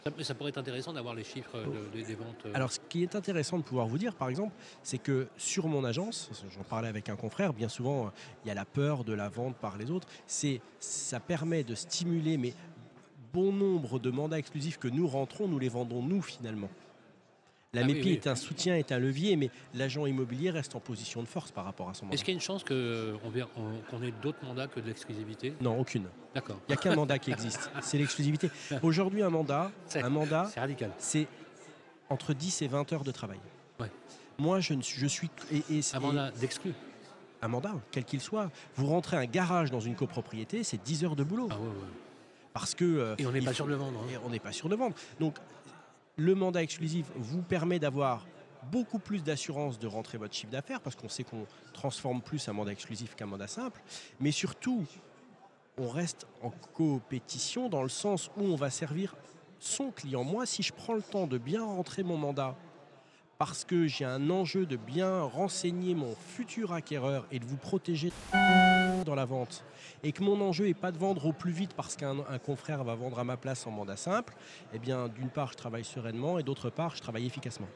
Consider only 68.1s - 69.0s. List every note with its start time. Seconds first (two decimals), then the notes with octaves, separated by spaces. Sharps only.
68.33 G3 F#5
68.48 F#3